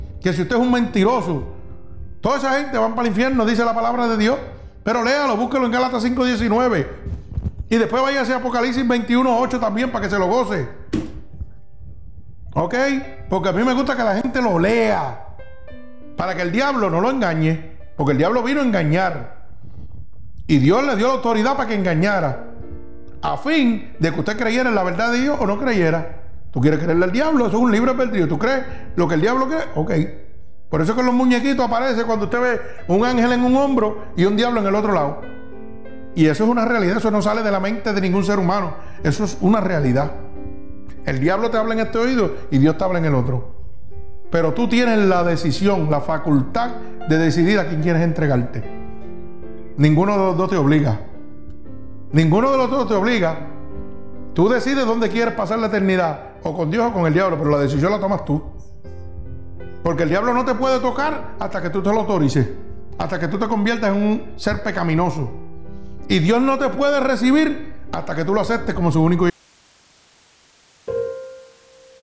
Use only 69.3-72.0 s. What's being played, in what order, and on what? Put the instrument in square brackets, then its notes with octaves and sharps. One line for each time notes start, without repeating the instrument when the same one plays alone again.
[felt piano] A#4 C5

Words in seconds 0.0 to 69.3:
que si usted es un mentiroso, toda esa gente va para el infierno, dice la palabra de Dios. Pero léalo, búsquelo en Gálatas 5:19. Y después vaya a Apocalipsis 21.8 también para que se lo goce. ¿Ok? Porque a mí me gusta que la gente lo lea. Para que el diablo no lo engañe. Porque el diablo vino a engañar. Y Dios le dio la autoridad para que engañara. A fin de que usted creyera en la verdad de Dios o no creyera. ¿Tú quieres creerle al diablo? Eso es un libro perdido. ¿Tú crees lo que el diablo cree? Ok. Por eso que los muñequitos aparece cuando usted ve un ángel en un hombro y un diablo en el otro lado. Y eso es una realidad, eso no sale de la mente de ningún ser humano, eso es una realidad. El diablo te habla en este oído y Dios te habla en el otro. Pero tú tienes la decisión, la facultad de decidir a quién quieres entregarte. Ninguno de los dos te obliga. Ninguno de los dos te obliga. Tú decides dónde quieres pasar la eternidad, o con Dios o con el diablo, pero la decisión la tomas tú. Porque el diablo no te puede tocar hasta que tú te lo autorices, hasta que tú te conviertas en un ser pecaminoso. Y Dios no te puede recibir hasta que tú lo aceptes como su único y